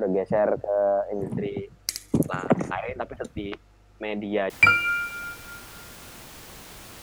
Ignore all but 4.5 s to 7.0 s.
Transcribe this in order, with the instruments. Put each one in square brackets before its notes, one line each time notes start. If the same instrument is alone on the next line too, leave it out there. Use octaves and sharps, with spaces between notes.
[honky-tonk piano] F6 D7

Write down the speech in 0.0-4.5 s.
udah geser ke industri lain tapi tetap media